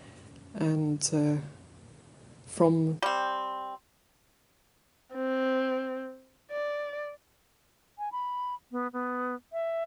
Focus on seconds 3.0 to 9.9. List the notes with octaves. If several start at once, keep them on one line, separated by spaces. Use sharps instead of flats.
G3 C4
C4
D5
G#5
B5
B3
B3
E5